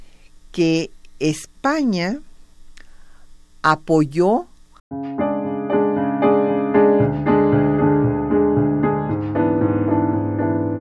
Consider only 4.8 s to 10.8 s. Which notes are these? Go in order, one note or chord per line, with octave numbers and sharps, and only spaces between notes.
C#3
G#3 D4 G#4 D5
C#3
G#3 D4 G#4 D5
C#3
G#3 D4 G#4 D5
C#3
G#3 D4 G#4 D5
D2
D3 G#3 D4 G#4
D2
D3 G#3 D4 G#4
D2
D3 G#3 D4 G#4
D2
D3 G#3 D4 G#4
G#2
E3 B3 D4
G#2
E3 B3 D4
G#2
E3 B3 D4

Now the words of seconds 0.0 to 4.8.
que España apoyó